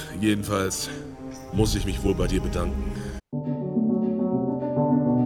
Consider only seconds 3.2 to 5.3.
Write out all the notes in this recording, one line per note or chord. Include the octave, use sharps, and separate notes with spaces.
D3
D3
F#3
A3
F#3
F#3
F#3
C3
D4
D4
D3
D4
B2